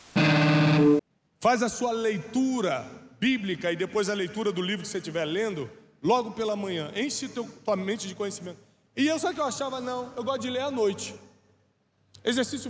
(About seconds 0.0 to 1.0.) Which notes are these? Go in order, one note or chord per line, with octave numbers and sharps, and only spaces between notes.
D#3 D4
D3